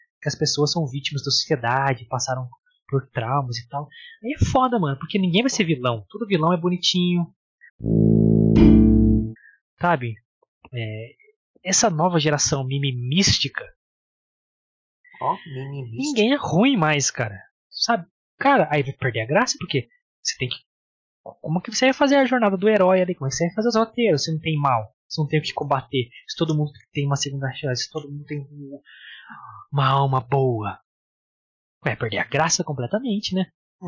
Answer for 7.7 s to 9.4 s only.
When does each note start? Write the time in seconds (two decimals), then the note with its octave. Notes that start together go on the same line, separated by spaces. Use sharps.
7.82 A1
8.56 B1 A2 D4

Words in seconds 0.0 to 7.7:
que as pessoas são vítimas da sociedade, passaram por traumas e tal. Aí é foda, mano, porque ninguém vai ser vilão. Todo vilão é bonitinho,